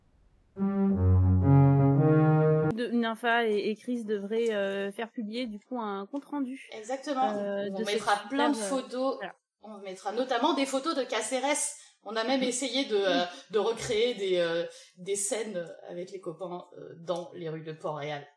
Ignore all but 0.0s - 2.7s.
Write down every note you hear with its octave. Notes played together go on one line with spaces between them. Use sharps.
G3
F#2
C#3
D#3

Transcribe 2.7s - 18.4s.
de, Nympha et, et Chris devraient euh, faire publier du coup un compte rendu. Exactement. Euh, on mettra plein de photos. voilà. On mettra notamment des photos de Caceres. On a même essayé de, euh, de recréer des, euh, des scènes avec les copains euh, dans les rues de Port-Réal.